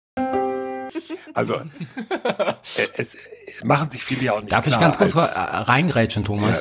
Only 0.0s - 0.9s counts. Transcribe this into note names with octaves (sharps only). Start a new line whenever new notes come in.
C4
G4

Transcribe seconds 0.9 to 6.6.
also äh, es, es machen sich viele ja auch nicht Darf klar, ich ganz kurz reingrätschen, Thomas?